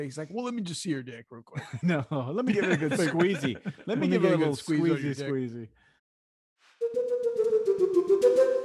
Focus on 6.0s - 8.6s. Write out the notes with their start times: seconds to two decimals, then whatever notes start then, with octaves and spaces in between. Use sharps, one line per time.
6.81 A#4
6.95 B4
7.09 B4
7.24 A#4
7.37 A4
7.45 A#4
7.51 A4
7.66 G4
7.80 F#4
7.95 F4
8.08 G4
8.23 B4
8.37 C5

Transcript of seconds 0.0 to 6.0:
He's like, "Well, let me just see your dick real quick. no, let me give it a good squeezy. Let me me give it a a little squeezy, squeezy.